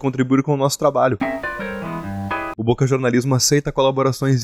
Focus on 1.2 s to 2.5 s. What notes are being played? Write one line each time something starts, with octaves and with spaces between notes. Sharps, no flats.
C4 C#4 G#4 A#4 E5
F4 B4 D5
G3 A4 A#4 C5 C#5
E3 G#3 B3
G2
E4 G4 G#4 B4 C#5 D#5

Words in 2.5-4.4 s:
O Boca Jornalismo aceita colaborações